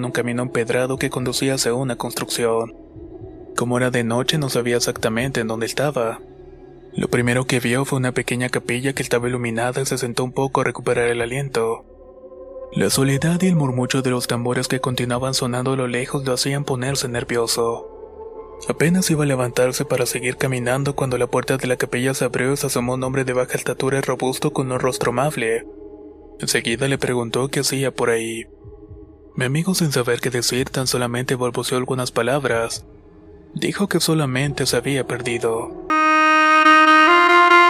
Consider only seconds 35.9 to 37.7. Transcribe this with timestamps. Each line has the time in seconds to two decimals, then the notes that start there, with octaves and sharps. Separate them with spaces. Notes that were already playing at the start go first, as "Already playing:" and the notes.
Already playing: D#4
36.65 D#4
36.87 D#4
37.07 F4
37.29 F4
37.50 F4